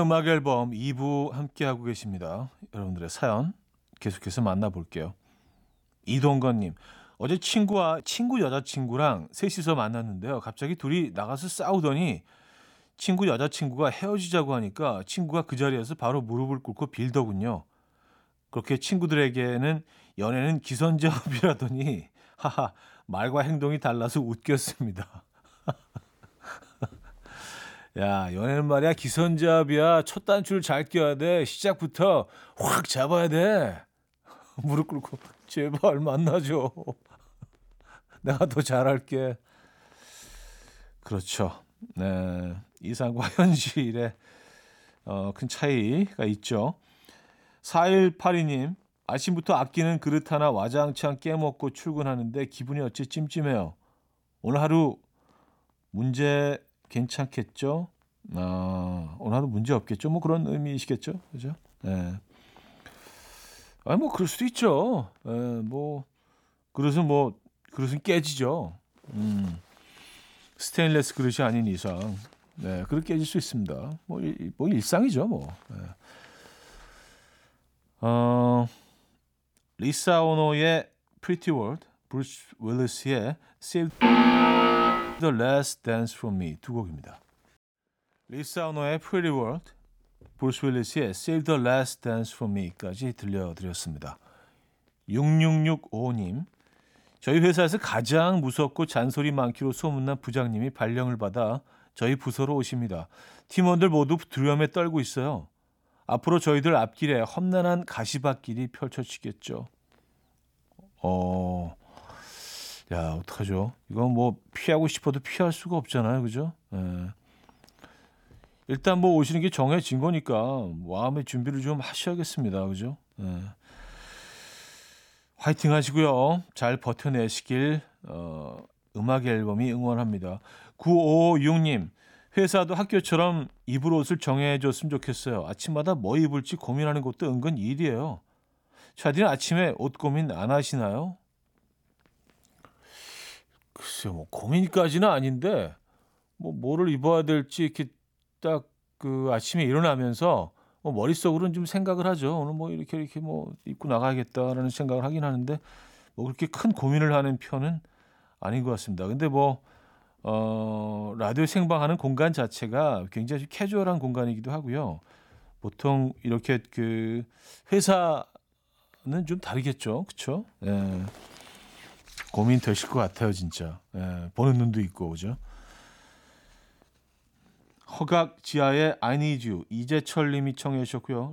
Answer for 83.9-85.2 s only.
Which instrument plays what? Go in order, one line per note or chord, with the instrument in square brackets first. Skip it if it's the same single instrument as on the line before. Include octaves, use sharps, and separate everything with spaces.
[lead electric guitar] A#2 F3 [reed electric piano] A#3 A5 [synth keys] B3